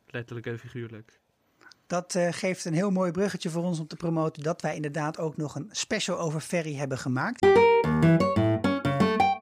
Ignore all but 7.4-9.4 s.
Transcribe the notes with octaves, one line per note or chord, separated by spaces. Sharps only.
G4
A#4
D#2
E3
C#5
A2
C#4
C#3
A3
G5